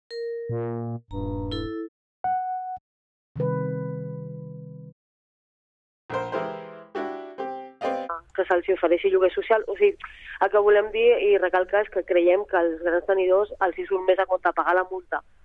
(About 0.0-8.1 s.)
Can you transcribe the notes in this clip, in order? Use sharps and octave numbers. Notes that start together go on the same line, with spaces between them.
A#4
A#2
D#1 G2 A#5
E4 A4
F#5
C3 D#3 G3 B4
A#1 A#4 C5
E3 G#3 E4 G4 A#4 C5
D4 E4 F#4 G4
C4 G4
B3 C4 G4 D5 D#5 F5